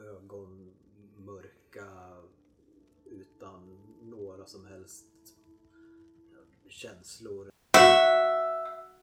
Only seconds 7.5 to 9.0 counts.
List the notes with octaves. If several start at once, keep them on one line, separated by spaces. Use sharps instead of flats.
F#4 E5 F#5